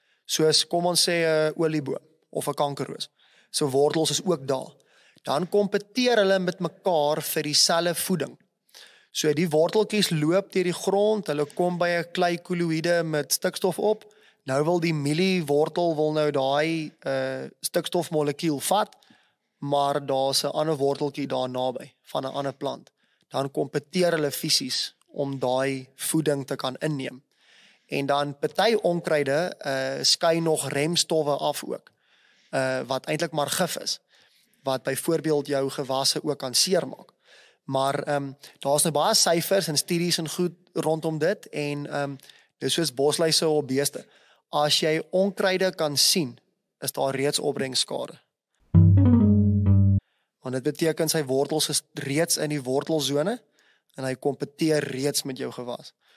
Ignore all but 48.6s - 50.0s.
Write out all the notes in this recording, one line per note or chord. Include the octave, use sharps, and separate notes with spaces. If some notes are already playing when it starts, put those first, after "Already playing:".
G2 E3
C#4
B3
A#3
G2 G#3
G2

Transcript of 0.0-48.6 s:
Soos kom ons sê 'n olieboom of 'n kankerroos. So wortels is ook daar. Dan kompeteer hulle met mekaar vir dieselfde voeding. So die worteltjies loop deur die grond, hulle kom by 'n klei koloïde met stikstof op. Nou wil die mielie wortel wil nou daai uh stikstofmolekuul vat, maar daar's 'n ander worteltjie daar naby van 'n ander plant. Dan kompeteer hulle fisies om daai voeding te kan inneem. En dan party onkruide uh skei nog remstowwe af ook. Uh wat eintlik maar gif is wat byvoorbeeld jou gewasse ook kan seermaak. Maar ehm um, daar's nou baie syfers en studies en goed rondom dit en ehm um, dis soos bosluise op beeste. As jy onkruide kan sien, is daar reeds opbrengskade.